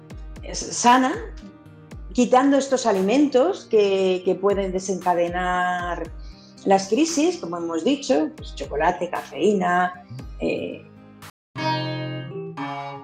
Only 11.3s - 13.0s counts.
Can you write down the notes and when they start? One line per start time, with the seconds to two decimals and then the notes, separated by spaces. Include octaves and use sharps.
11.56 F2 C3 D#4 G#6
12.27 E3 G4
12.57 C#3 G#5 A#5 D6